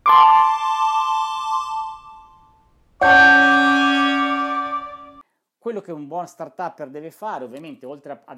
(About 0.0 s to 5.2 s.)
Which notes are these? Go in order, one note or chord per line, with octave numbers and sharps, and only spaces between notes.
A5 C6 D6
C#4 C#5 D5 F#5 A5 G6